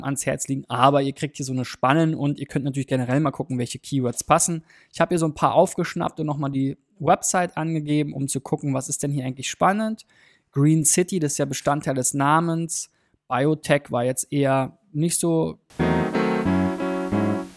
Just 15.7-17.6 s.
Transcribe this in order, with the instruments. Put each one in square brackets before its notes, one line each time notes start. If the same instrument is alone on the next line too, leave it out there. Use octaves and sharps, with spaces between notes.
[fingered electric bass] E2 [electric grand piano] D#3 F#3 A3 C4 D#4
[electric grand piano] D#3 F#3 A3 C4 D#4
[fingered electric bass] F#2 [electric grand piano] F#3 C#4 E4
[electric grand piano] F#3 C#4 E4
[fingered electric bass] G#2 [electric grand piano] F#3 C#4 E4